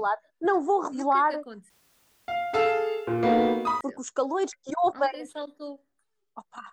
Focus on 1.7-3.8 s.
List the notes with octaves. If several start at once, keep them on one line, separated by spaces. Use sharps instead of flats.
F5
G#4 A4 F5 A5 E6
A#2
A#3 B3 D#4 F#4 A4
B5 D#6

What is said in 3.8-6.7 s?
porque os calores que ouvem, Alguém saltou.